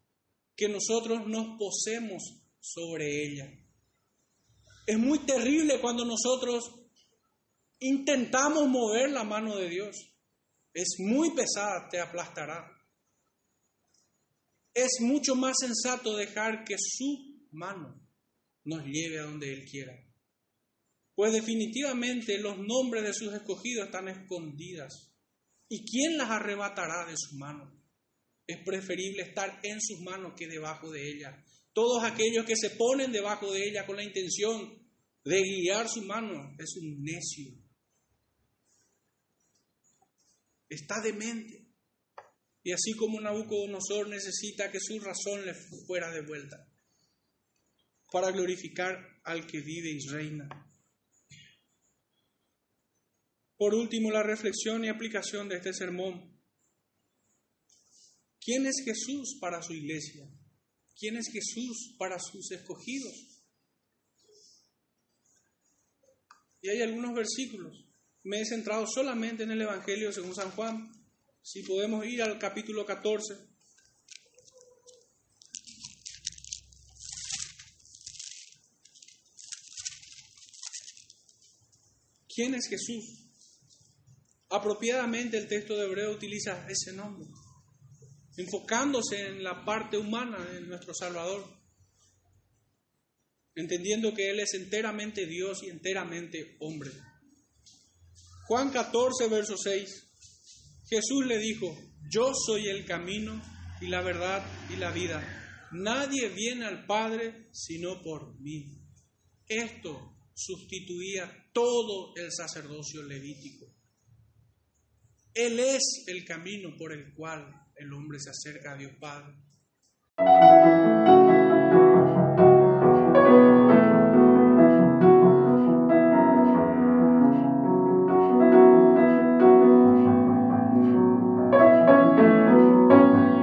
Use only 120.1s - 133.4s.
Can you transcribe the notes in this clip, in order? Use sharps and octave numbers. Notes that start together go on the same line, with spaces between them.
F#2 E5
F#5
E5
E3 F#5
E4 E5
E3 E4 E5
A3
C#3 F#4 F#5
E3 E4 E5
C#3 E4
E3 F#4
C#2
C#2
C#2 F#4
F#3
E2 F#4
E3
C#5
E1 B3 B4
E1
E3 A3 A4
E2
B3 F#4
B3
E3 E4
F#1
F#1 F#4
F#1
B3
E3
B3 E4
F#2
B3
E2
B3
E3
C#3
C#3
F#3
F#3
F#2 F#4
B3
E4
F#2 F#4
E3
B3 E4
B3
F#2 F#4
B3
A1
A1
A1
A1
B2
F#3
F#3
B1
C#5
B3 E4 E5
E3
C#4 C#5
E3
A3 A4
E3
F#3 B3 B4
F#3
A1 C#4 C#5
A1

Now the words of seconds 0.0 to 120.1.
que nosotros nos posemos sobre ella. Es muy terrible cuando nosotros intentamos mover la mano de Dios. Es muy pesada, te aplastará. Es mucho más sensato dejar que su mano nos lleve a donde Él quiera. Pues definitivamente los nombres de sus escogidos están escondidas. ¿Y quién las arrebatará de su mano? Es preferible estar en sus manos que debajo de ella. Todos aquellos que se ponen debajo de ella con la intención de guiar su mano es un necio. Está demente. Y así como Nabucodonosor necesita que su razón le fuera de vuelta para glorificar al que vive y reina. Por último, la reflexión y aplicación de este sermón. ¿Quién es Jesús para su iglesia? ¿Quién es Jesús para sus escogidos? Y hay algunos versículos. Me he centrado solamente en el Evangelio según San Juan. Si podemos ir al capítulo 14. ¿Quién es Jesús? Apropiadamente el texto de Hebreo utiliza ese nombre, enfocándose en la parte humana de nuestro Salvador, entendiendo que Él es enteramente Dios y enteramente hombre. Juan 14, verso 6, Jesús le dijo, yo soy el camino y la verdad y la vida. Nadie viene al Padre sino por mí. Esto sustituía todo el sacerdocio levítico. Él es el camino por el cual el hombre se acerca a Dios Padre.